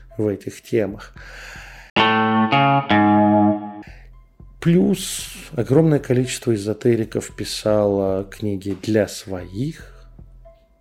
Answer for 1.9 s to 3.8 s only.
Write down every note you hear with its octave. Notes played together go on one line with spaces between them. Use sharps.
A2 A3
C#3
G#2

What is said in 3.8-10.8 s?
Плюс огромное количество эзотериков писало книги для своих